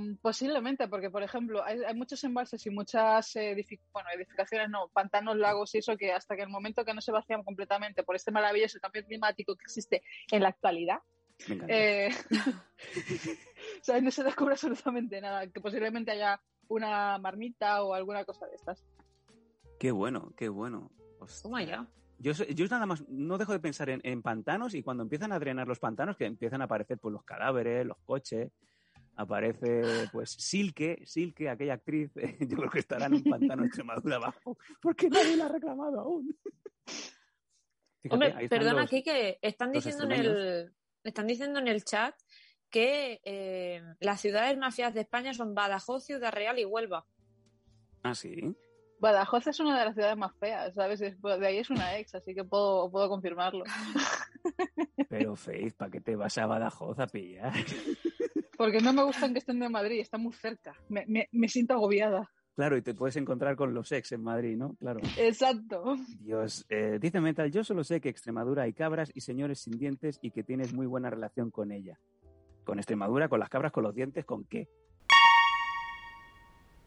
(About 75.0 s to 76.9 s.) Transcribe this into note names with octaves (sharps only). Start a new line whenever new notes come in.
A#5 C#6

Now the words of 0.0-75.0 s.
posiblemente, porque por ejemplo, hay, hay muchos embalses y muchas bueno, edificaciones, no, pantanos, lagos y eso que hasta que el momento que no se vacían completamente por este maravilloso cambio climático que existe en la actualidad, eh, o sea, no se descubre absolutamente nada, que posiblemente haya una marmita o alguna cosa de estas. Qué bueno, qué bueno. Toma ya. Yo, yo nada más no dejo de pensar en, en pantanos y cuando empiezan a drenar los pantanos, que empiezan a aparecer pues, los cadáveres, los coches, aparece pues Silke, Silke, aquella actriz, yo creo que estará en un pantano Extremadura abajo, porque nadie la ha reclamado aún. Fíjate, Hombre, perdona los- aquí que están diciendo en el están diciendo en el chat que eh, las ciudades más feas de España son Badajoz, Ciudad Real y Huelva. Ah, sí. Badajoz es una de las ciudades más feas, ¿sabes? Es- De ahí es una ex, así que puedo, puedo confirmarlo. Pero Faith, ¿para qué te vas a Badajoz a pillar? Porque no me gustan que estén de Madrid, está muy cerca. Me, me, me siento agobiada. Claro, y te puedes encontrar con los ex en Madrid, ¿no? Claro. Exacto. Dios, eh, dice Metal, yo solo sé que Extremadura hay cabras y señores sin dientes y que tienes muy buena relación con ella. Con Extremadura, con las cabras, con los dientes, ¿con qué?